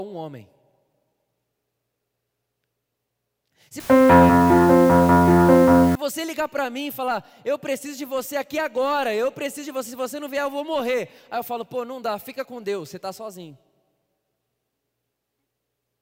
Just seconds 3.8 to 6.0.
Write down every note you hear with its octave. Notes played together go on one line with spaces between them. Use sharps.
C4
F2
F2
F3
C4
F2
F2
F3
C4
F2